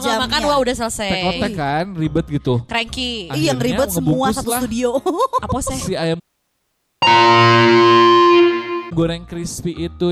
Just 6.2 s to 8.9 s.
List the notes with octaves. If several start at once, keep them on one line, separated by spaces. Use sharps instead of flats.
F4 A#5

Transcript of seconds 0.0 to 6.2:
nggak jamnya. makan wah udah selesai. Tekotek kan ribet gitu. Cranky. Iya yang ribet semua satu lah. studio. Apa sih? Si ayam